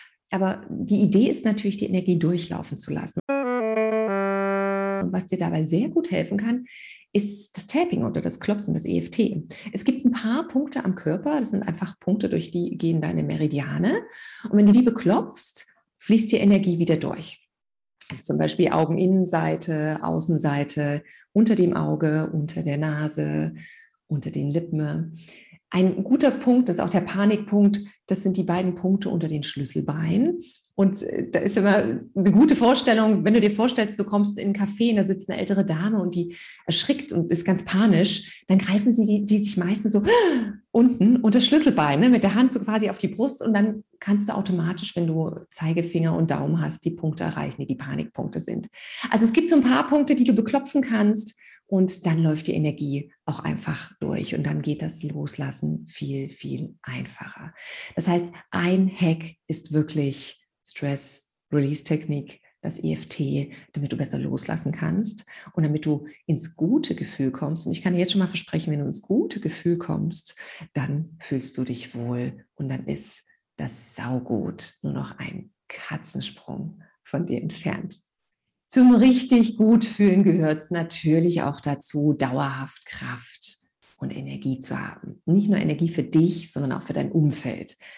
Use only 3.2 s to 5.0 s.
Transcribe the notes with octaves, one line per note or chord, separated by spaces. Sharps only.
C#4
B3
A3
A3
A3
G3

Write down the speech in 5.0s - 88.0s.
Und was dir dabei sehr gut helfen kann, ist das Tapping oder das Klopfen, das EFT. Es gibt ein paar Punkte am Körper, das sind einfach Punkte, durch die gehen deine Meridiane. Und wenn du die beklopfst, fließt die Energie wieder durch. Das ist zum Beispiel Augeninnenseite, Außenseite, unter dem Auge, unter der Nase, unter den Lippen. Ein guter Punkt, das ist auch der Panikpunkt, das sind die beiden Punkte unter den Schlüsselbeinen. Und äh, da ist immer eine gute Vorstellung, wenn du dir vorstellst, du kommst in einen Café und da sitzt eine ältere Dame und die erschrickt und ist ganz panisch, dann greifen sie die, die sich meistens so unten unter Schlüsselbein, ne, mit der Hand so quasi auf die Brust und dann kannst du automatisch, wenn du Zeigefinger und Daumen hast, die Punkte erreichen, die die Panikpunkte sind. Also es gibt so ein paar Punkte, die du beklopfen kannst und dann läuft die Energie auch einfach durch und dann geht das Loslassen viel, viel einfacher. Das heißt, ein Hack ist wirklich Stress Release Technik, das EFT, damit du besser loslassen kannst und damit du ins gute Gefühl kommst. Und ich kann dir jetzt schon mal versprechen, wenn du ins gute Gefühl kommst, dann fühlst du dich wohl und dann ist das Saugut nur noch ein Katzensprung von dir entfernt. Zum richtig gut fühlen gehört es natürlich auch dazu, dauerhaft Kraft und Energie zu haben. Nicht nur Energie für dich, sondern auch für dein Umfeld.